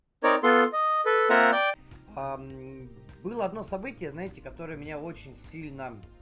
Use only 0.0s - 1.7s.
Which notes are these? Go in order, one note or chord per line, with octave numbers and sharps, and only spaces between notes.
C4 D#4 A#4 C#5 D5
B3 F4 A4 C6
D#5
A4 B4
A#3 C4 F4 E5 F#5 A#5
D5 G5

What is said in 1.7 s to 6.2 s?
А, было одно событие, знаете, которое меня очень сильно